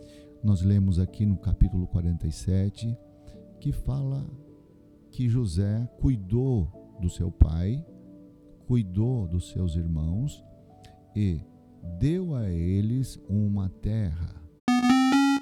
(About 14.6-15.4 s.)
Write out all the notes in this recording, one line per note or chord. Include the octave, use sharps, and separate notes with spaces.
B3
B3
C4
C#4